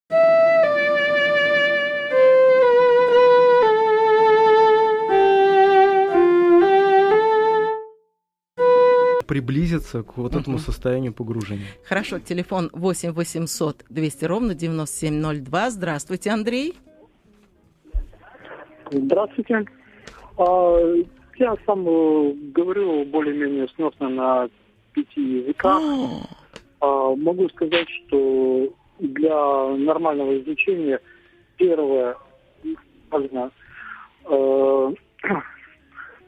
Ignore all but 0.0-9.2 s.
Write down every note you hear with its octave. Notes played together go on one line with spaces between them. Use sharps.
E5
D5
C5
B4
B4
A4
G4
F4
G4
A4
B4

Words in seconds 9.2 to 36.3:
приблизиться к вот этому состоянию погружения. Хорошо, телефон 8 800 200 ровно 9702. Здравствуйте, Андрей. Здравствуйте. А, я сам э, говорю более-менее сносно на пяти языках. А, могу сказать, что для нормального изучения первое важно э,